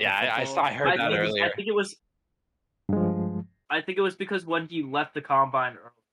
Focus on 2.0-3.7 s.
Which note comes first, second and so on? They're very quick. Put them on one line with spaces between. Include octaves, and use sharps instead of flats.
G2 G#3 F3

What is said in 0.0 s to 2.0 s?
yeah to i, I saw i heard I that think, earlier I think it was.